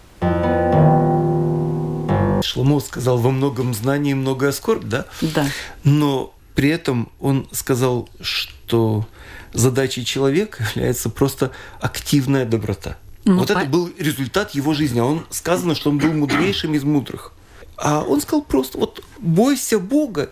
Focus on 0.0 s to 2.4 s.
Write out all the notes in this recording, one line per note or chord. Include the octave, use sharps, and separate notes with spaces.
F2
B3
D#1
G1